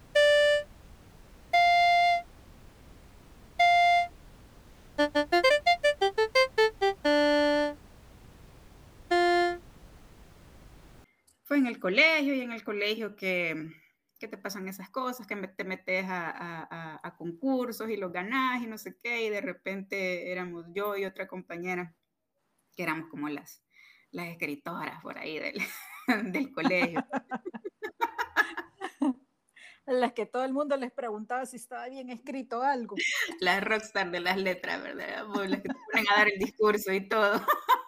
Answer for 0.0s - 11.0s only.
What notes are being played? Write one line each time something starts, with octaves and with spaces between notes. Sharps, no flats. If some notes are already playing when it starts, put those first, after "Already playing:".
D5
F5
F5
D4
D4
F4
C5
D5
F5
D5
G4
A4
C5
A4
G4
D4
F4